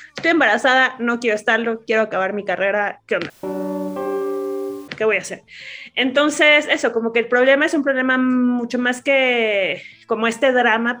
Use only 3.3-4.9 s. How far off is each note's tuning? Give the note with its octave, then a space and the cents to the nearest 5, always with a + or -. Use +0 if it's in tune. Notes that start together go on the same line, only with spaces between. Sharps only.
F#3 +40 D4 +0
D4 -30 G4 +0 C5 +25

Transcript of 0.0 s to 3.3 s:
estoy embarazada, no quiero estarlo, quiero acabar mi carrera, ¿qué onda?